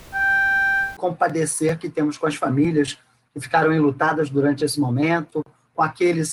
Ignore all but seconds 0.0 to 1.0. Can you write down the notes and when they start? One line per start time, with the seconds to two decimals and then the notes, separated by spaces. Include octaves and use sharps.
0.14 G5